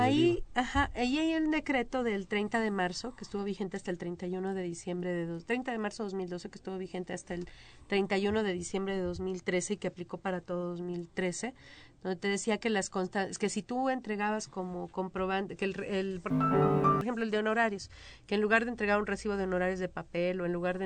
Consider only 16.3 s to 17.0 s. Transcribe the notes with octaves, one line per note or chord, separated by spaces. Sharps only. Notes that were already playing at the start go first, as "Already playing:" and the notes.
Already playing: G#1
E6
F#2 D3 G3
D#6
D6